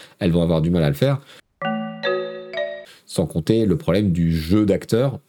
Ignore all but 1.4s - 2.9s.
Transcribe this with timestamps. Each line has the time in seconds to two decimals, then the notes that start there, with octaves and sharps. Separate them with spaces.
1.62 E3 A3
2.03 F#4 B4 C#5
2.53 D5 E5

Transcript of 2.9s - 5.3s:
sans compter le problème du jeu d'acteurs.